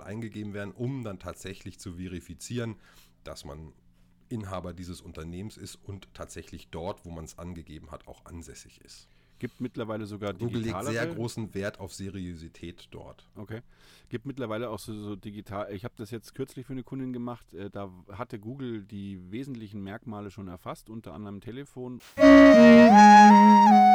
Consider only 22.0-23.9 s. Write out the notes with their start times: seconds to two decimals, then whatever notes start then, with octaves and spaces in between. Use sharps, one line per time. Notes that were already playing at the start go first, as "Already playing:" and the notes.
22.20 C#4 D#5
22.57 A#3
22.93 G#3 G#5
23.30 A#5
23.67 G#5
23.71 F#5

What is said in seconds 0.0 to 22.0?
eingegeben werden, um dann tatsächlich zu verifizieren, dass man Inhaber dieses Unternehmens ist und tatsächlich dort, wo man es angegeben hat, auch ansässig ist. Gibt mittlerweile sogar Google legt sehr großen Wert auf Seriosität dort. Okay. Gibt mittlerweile auch so, so digital. Ich habe das jetzt kürzlich für eine Kundin gemacht. Äh, da hatte Google die wesentlichen Merkmale schon erfasst, unter anderem Telefon